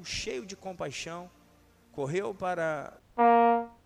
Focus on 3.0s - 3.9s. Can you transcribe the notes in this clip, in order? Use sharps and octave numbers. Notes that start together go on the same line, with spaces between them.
A#3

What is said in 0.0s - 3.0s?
cheio de compaixão, correu para